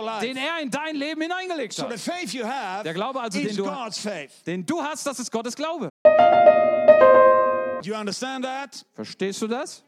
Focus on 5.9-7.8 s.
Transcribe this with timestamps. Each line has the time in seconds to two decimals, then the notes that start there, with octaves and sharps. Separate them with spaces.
6.05 D#5
6.19 F5
6.32 F5
6.46 D#5
6.88 D#5
7.01 C5
7.14 C5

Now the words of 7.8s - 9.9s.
Do you understand that? Verstehst du das?